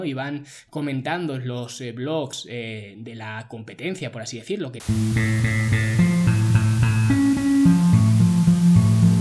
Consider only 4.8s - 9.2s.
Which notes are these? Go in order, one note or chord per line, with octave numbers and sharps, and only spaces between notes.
A2
A2
A2
A2
F3
A2
A2
A2
C#4
C#4
F3
A2
F3
F3
A2
F3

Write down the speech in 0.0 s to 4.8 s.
Y van comentando en los eh, blogs eh, de la competencia, por así decirlo, que